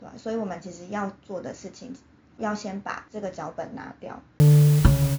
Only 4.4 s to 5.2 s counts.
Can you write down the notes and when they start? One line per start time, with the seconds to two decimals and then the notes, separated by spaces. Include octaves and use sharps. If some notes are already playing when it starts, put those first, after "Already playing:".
Already playing: D3
4.85 C#3